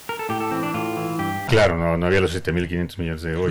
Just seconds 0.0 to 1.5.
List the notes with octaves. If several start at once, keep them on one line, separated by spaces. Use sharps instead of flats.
A#4
A4
A2 G4
A4
E3 C4
D4
A2 F4
E3
G2 G4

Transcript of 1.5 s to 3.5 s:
Claro, no, no había los 7.500 millones de hoy.